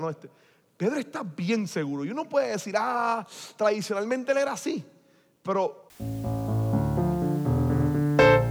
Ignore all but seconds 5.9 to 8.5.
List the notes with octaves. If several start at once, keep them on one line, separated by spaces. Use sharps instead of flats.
A1
A1
A2
D2
F3
D3
E1
D3
D3
A#1 A4 C5